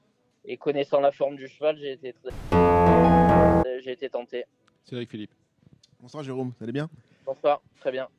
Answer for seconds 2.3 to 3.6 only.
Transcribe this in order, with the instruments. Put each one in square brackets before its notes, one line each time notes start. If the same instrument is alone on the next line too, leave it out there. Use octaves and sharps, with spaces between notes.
[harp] F2
E2
G#5
E1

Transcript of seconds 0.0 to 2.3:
et connaissant la forme du cheval, j'ai été,